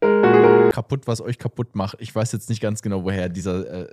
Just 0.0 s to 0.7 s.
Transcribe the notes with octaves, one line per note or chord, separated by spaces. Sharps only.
G#3 A#4
A#2 F#4
G#4
G#3 A#4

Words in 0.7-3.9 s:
kaputt, was euch kaputt macht. Ich weiß jetzt nicht ganz genau, woher dieser